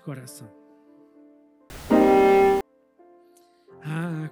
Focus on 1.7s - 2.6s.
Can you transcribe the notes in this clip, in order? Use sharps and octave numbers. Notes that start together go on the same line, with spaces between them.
G3 A#3 C4 D#4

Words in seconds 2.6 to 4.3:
Ah,